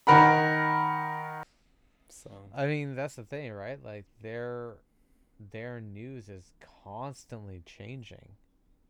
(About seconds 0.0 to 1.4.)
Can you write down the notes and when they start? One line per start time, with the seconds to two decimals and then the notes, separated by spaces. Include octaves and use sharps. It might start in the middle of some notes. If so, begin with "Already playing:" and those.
0.07 D#3 A#4 F#5 B5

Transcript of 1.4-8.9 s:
so I mean, that's the thing, right? Like their their news is constantly changing,